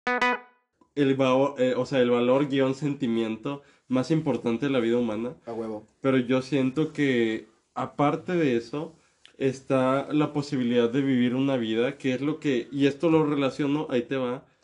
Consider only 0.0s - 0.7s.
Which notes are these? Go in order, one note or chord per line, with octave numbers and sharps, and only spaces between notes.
B3
B3 B4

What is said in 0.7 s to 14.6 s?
el va- eh, o sea, el valor guion sentimiento más importante de la vida humana. A huevo. Pero yo siento que, aparte de eso, está la posibilidad de vivir una vida, que es lo que, y esto lo relaciono, ahí te va,